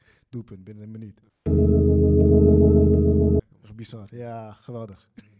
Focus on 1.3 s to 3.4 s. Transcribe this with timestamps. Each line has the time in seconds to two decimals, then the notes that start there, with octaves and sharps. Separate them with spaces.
1.46 E2 C3 D#3 G#3 A3
2.21 A3
2.94 A3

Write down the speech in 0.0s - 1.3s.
doelpunt binnen een minuut.